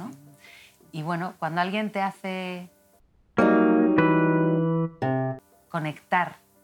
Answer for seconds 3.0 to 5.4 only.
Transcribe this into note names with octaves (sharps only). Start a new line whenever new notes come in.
F#3 G3 A#3 D#4
E3 B4
C3